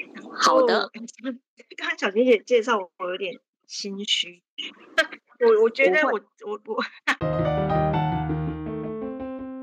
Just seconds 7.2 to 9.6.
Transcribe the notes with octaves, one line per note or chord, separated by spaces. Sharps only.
D#2 C5 D#5
D#5
D#2
D5 F#5
G3
D#5 G5
D#2
D#2 F#5 A5
D#2
D#3
D#3
A3
A3
C4
C4
C4